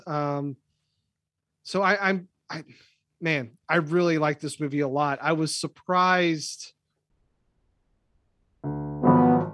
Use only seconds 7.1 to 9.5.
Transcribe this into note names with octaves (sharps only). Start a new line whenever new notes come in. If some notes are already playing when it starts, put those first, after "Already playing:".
D2
G#1 F3 F#3 B3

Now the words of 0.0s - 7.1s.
Um so i i'm i man i really like this movie a lot. I was surprised